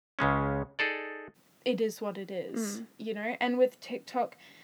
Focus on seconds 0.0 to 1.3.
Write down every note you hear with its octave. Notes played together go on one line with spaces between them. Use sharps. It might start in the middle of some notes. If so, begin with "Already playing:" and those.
C#2 C#3 G#3 C#4
D#4 G#4 A4 D5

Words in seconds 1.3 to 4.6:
it is what it is, Mm. you know? And with TikTok